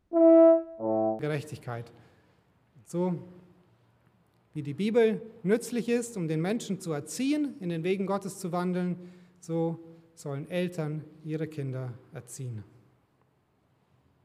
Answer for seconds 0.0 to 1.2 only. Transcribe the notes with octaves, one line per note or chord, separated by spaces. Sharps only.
E4
A2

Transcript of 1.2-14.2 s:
Gerechtigkeit. So wie die Bibel nützlich ist, um den Menschen zu erziehen, in den Wegen Gottes zu wandeln, so sollen Eltern ihre Kinder erziehen.